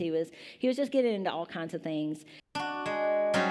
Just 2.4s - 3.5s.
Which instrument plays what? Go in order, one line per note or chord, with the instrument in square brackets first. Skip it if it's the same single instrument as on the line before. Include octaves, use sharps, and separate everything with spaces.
[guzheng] D4 F#4
G#3
F#3 G3 C#4 D#4 F#4 C5